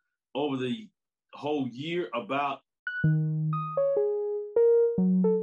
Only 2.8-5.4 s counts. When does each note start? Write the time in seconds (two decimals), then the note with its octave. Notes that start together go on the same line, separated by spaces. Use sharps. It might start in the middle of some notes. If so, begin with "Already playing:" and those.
2.87 F#6
3.04 D#3
3.53 D#6
3.77 C#5
3.97 G#4
4.56 A#4
4.98 F#3
5.24 A4